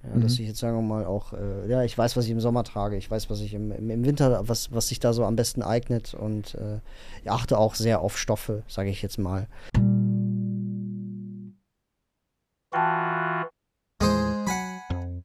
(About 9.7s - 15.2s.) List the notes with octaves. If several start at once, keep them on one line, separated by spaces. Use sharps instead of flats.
A#2 G3
E3 F4 F#4 G5 A5
D#2 A2 E3 G#3 G#4 C5
F#3 F#5 G#5 B5
F2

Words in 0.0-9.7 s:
Ja, Dass Mhm. ich jetzt sagen wir mal auch, äh, ja, ich weiß, was ich im Sommer trage, ich weiß, was ich im, im, Winter, was, was sich da so am besten eignet und äh, ich achte auch sehr auf Stoffe, sage ich jetzt mal.